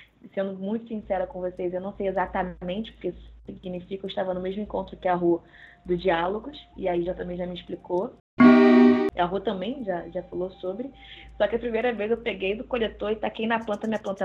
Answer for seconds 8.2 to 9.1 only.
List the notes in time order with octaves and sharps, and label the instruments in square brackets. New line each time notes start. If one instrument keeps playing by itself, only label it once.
[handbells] B3 [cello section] D#4 F#4 G4